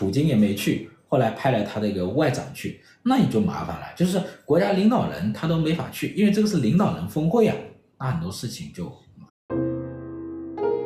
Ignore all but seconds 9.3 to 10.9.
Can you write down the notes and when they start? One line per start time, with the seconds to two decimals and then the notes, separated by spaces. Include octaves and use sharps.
9.50 E2 C3 E3 A#3 C5
10.57 G#4
10.63 A#4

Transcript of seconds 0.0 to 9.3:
普京也没去，后来派了他的一个外长去，那你就麻烦了，就是国家领导人他都没法去，因为这个是领导人峰会啊，那很多事情就